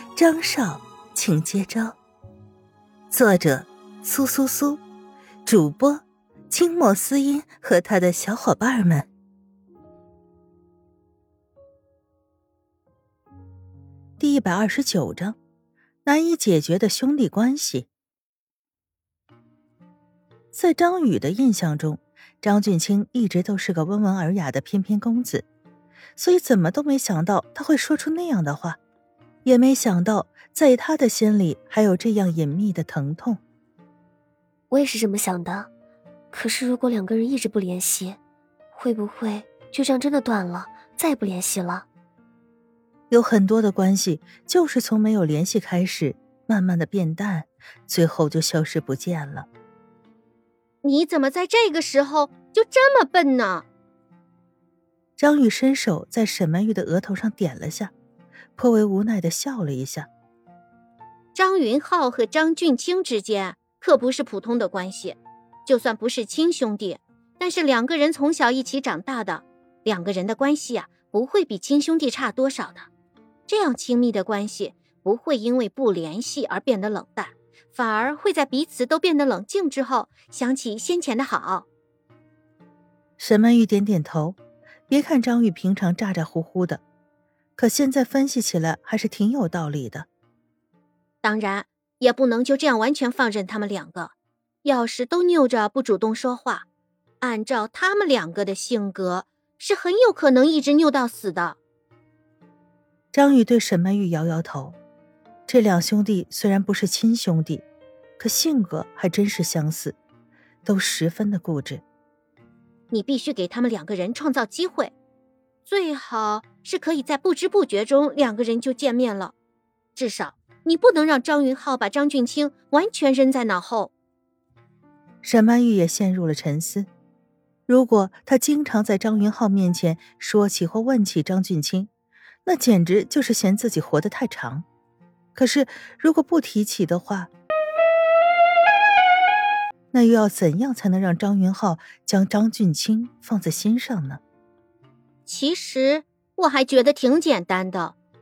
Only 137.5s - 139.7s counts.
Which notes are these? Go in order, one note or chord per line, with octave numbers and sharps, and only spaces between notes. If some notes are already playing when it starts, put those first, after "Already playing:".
Already playing: D#5
E5
F5
G#5
F#5
G#5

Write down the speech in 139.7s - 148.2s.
那又要怎样才能让张云浩将张俊清放在心上呢？其实我还觉得挺简单的，